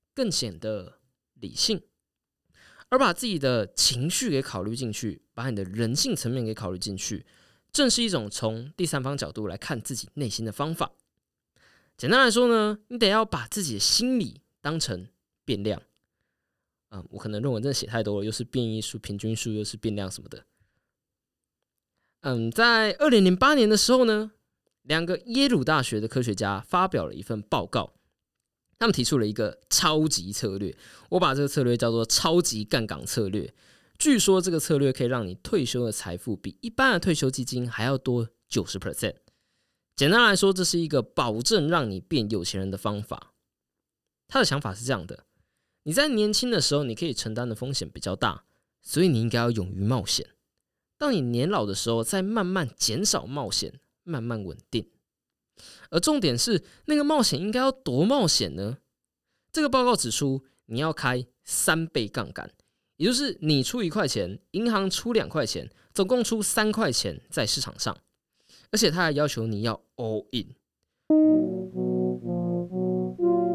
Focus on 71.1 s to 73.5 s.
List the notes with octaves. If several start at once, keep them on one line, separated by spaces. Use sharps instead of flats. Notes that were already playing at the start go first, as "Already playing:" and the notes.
Already playing: D#4
A#2 F#3
B2 F#3
A#2 F3
B2 F#3
A#2 F#3 F4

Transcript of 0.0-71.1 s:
更显得理性。而把自己的情绪给考虑进去，把你的人性层面给考虑进去，正是一种从第三方角度来看自己内心的方法。简单来说呢，你得要把自己的心理当成变量。嗯，我可能论文真的写太多了，又是变异数、平均数，又是变量什么的。嗯，在二零零八年的时候呢，两个耶鲁大学的科学家发表了一份报告。他们提出了一个超级策略，我把这个策略叫做“超级杠杆策略”。据说这个策略可以让你退休的财富比一般的退休基金还要多九十 percent。简单来说，这是一个保证让你变有钱人的方法。他的想法是这样的：你在年轻的时候，你可以承担的风险比较大，所以你应该要勇于冒险。当你年老的时候，再慢慢减少冒险，慢慢稳定。而重点是，那个冒险应该要多冒险呢？这个报告指出，你要开三倍杠杆，也就是你出一块钱，银行出两块钱，总共出三块钱在市场上。而且他还要求你要 all in。